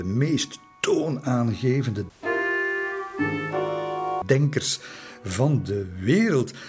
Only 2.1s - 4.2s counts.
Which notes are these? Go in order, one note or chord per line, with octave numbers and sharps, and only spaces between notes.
E4 F4 G4 A#4
G#2 D#3 A4
F4 F#4 A#4 D5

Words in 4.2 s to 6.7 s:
denkers van de wereld.